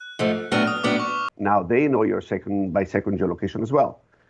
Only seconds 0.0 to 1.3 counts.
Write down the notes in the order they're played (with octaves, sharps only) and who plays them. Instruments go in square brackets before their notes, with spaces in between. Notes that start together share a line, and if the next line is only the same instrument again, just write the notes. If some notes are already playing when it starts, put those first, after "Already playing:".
Already playing: [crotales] F#6
[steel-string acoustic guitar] G#2 F3 A3
[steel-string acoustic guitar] A2 F#3 B3 D4 [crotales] F6
[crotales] D#6
[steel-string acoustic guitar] A2 F#3 B3 D4 [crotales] D6
[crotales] C#6